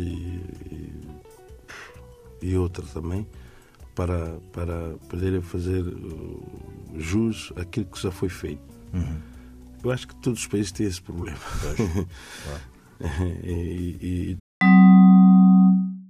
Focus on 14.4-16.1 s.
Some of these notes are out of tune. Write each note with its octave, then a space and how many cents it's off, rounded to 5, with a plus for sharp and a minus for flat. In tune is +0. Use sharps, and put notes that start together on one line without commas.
F#3 +30 C4 +0 D#6 +0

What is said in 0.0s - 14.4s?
e, e outra também para, para poderem fazer uh, jus àquilo que já foi feito. Eu acho que todos os países têm esse problema. E, e- e